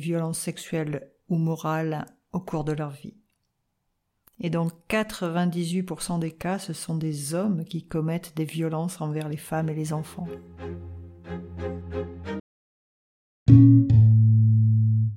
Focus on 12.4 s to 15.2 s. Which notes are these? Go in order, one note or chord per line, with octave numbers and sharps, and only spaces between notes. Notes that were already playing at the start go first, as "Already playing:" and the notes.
A#2 C#4
A2